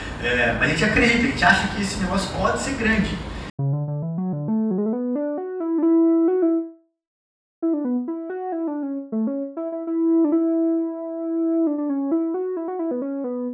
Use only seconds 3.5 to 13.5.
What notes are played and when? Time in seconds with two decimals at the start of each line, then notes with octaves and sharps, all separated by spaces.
3.59 C#3
3.73 D3
3.88 D3
4.02 E3
4.18 F#3
4.33 D3
4.48 A3
4.71 F#3
4.78 G#3
4.86 A3
4.93 B3
5.15 D4
5.38 F#4
5.60 E4
5.78 D4
5.83 E4
6.28 F#4
6.42 E4
7.62 E4
7.73 D4
7.85 B3
8.08 E4
8.30 F#4
8.52 E4
8.68 D4
8.83 C#4
9.12 A3
9.27 C#4
9.57 E4
9.72 E4
9.87 E4
10.24 D4
10.32 E4
11.67 D4
11.78 D4
11.89 C#4
12.12 E4
12.34 F#4
12.57 E4
12.68 F#4
12.79 E4
12.91 B3
13.02 C#4
13.24 B3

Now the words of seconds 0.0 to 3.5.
é, mas a gente acredita, a gente acha que esse negócio pode ser grande.